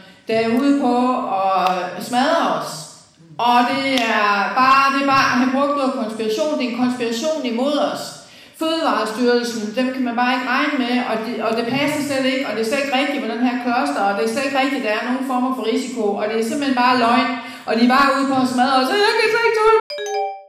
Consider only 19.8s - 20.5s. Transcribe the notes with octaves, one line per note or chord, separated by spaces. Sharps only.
D5
G#4
G5
D5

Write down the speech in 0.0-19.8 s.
der er ude på at smadre os. Og det er bare, det er bare, han brugte noget konspiration, det er en konspiration imod os. Fødevarestyrelsen, dem kan man bare ikke regne med, og det, og det passer slet ikke, og det er slet ikke rigtigt med den her kloster, og det er slet ikke rigtigt, at der er nogen former for risiko, og det er simpelthen bare løgn, og de er bare ude på at smadre os, øh, jeg kan slet ikke tåle